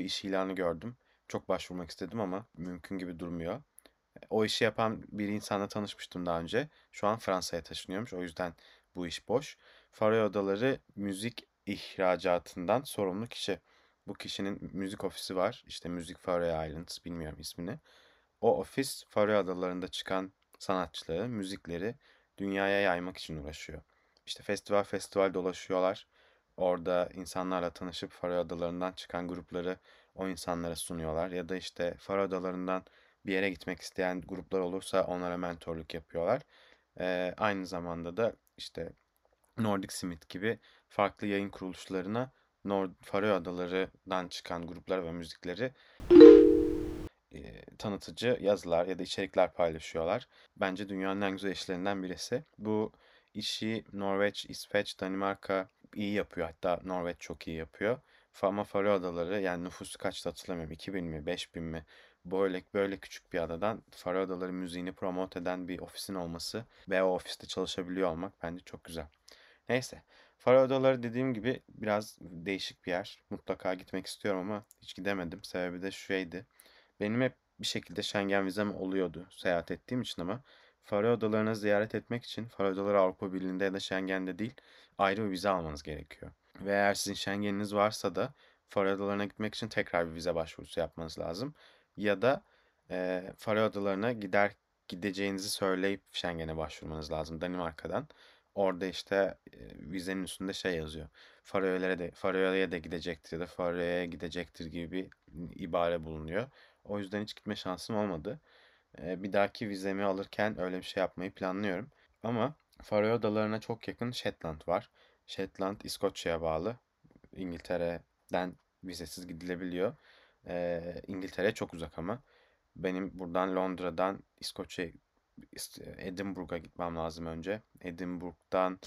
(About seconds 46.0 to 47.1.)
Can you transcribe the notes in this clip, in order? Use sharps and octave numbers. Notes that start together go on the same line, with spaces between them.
D#4 F4 G#4 A#4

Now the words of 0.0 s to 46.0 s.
bir iş ilanı gördüm. Çok başvurmak istedim ama mümkün gibi durmuyor. O işi yapan bir insanla tanışmıştım daha önce. Şu an Fransa'ya taşınıyormuş. O yüzden bu iş boş. Faroe Adaları müzik ihracatından sorumlu kişi. Bu kişinin müzik ofisi var. İşte Müzik Faroe Islands bilmiyorum ismini. O ofis Faroe Adaları'nda çıkan sanatçıları, müzikleri dünyaya yaymak için uğraşıyor. İşte festival festival dolaşıyorlar. Orada insanlarla tanışıp Faroe Adaları'ndan çıkan grupları o insanlara sunuyorlar. Ya da işte Faroe Adaları'ndan bir yere gitmek isteyen gruplar olursa onlara mentorluk yapıyorlar. Ee, aynı zamanda da işte Nordic Smith gibi farklı yayın kuruluşlarına Nord Faroe Adaları'dan çıkan gruplar ve müzikleri